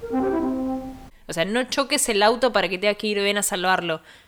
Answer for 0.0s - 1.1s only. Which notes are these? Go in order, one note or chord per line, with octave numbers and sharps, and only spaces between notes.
A#4
C4
G4
E4
C4